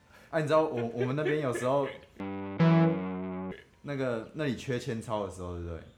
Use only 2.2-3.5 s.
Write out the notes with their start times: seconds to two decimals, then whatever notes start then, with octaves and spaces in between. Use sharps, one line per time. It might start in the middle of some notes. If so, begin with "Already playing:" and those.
Already playing: G2
2.59 F#2 E3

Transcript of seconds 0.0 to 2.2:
哎、你知道我我们那边有时候